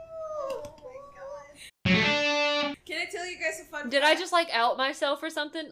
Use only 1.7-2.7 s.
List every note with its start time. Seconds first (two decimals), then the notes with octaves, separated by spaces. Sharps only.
1.86 F#3
1.94 A3
2.02 D4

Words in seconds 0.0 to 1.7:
Oh my god.